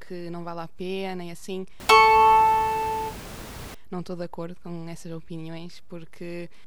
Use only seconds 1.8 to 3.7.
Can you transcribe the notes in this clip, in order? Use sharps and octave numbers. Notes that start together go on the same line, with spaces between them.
A4 C#6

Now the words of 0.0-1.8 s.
que não vale a pena e assim,